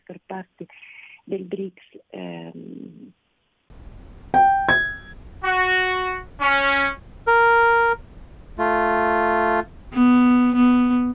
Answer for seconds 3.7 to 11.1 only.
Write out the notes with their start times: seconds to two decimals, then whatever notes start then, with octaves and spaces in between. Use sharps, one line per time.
4.34 G5
4.69 G#6
5.44 F#4
6.41 C#4
7.27 A#4
8.58 A3 F4
9.93 B3
10.55 B3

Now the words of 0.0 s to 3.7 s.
far parte del BRICS ehm,